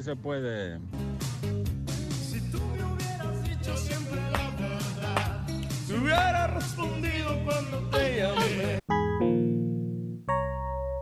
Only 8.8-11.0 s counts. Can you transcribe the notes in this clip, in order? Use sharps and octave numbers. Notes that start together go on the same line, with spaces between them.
E2 G#2 G#4 B5 G#6
A#2 D#3 F3 A#3
C2 C#5 A#5